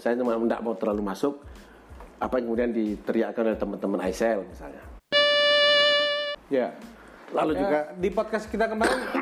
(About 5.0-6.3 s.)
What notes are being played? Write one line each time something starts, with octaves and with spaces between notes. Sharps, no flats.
D5